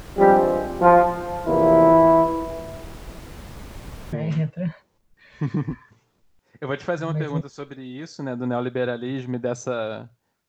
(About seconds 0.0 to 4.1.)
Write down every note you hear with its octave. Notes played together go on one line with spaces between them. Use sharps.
G2 F3 G3 G#3 C4 G4
F3 F4
E2 C3 E3 F3 A#3 E4